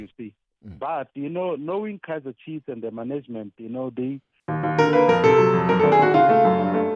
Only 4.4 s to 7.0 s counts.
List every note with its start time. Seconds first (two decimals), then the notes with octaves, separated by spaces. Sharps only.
4.48 D#2
4.63 D#2
4.78 D3 A#4
4.93 A#3 B4
5.08 F2 A#4
5.24 C3 A4
5.39 F#3
5.53 F2
5.69 F#2 A#4
5.79 A4
5.84 G#1
5.92 G#4
5.99 G#1 F#4
6.14 C#3 F4
6.29 A3
6.45 F#2
6.59 G2
6.74 A3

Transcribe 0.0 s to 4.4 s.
You see, but you know, knowing Kaiser Chiefs and the management, you know, they